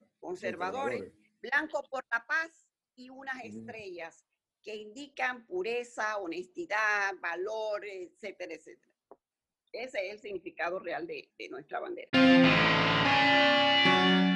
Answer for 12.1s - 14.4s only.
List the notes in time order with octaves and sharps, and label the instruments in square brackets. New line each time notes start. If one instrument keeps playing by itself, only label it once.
[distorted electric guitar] F3 F4 [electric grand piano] C4
[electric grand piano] A1 [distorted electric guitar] A2 D3
[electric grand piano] C#4 [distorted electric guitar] D5 G#5
[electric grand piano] F#3 C#4